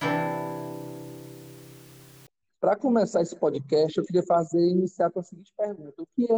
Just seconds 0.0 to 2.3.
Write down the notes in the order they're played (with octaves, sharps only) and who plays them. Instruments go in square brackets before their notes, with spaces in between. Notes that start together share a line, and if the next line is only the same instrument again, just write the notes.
[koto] C3 E3 D4 E4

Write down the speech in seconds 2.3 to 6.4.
Para começar esse podcast, eu queria fazer iniciar com a seguinte pergunta: o que é